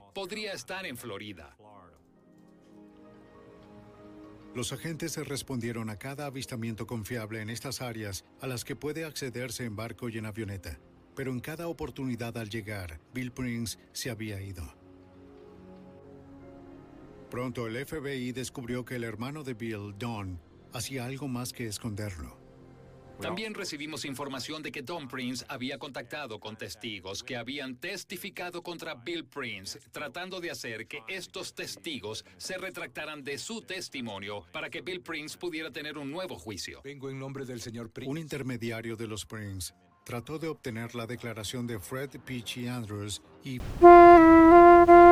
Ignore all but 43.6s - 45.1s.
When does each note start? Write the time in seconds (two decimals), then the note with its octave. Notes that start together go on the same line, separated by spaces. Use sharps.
43.82 F4
44.17 E4
44.51 F4
44.87 F4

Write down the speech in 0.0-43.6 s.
podría estar en Florida. Los agentes respondieron a cada avistamiento confiable en estas áreas a las que puede accederse en barco y en avioneta. Pero en cada oportunidad al llegar, Bill Prince se había ido. Pronto el FBI descubrió que el hermano de Bill, Don, hacía algo más que esconderlo. También recibimos información de que Don Prince había contactado con testigos que habían testificado contra Bill Prince, tratando de hacer que estos testigos se retractaran de su testimonio para que Bill Prince pudiera tener un nuevo juicio. Vengo en nombre del señor Prince. Un intermediario de los Prince trató de obtener la declaración de Fred Peachy Andrews y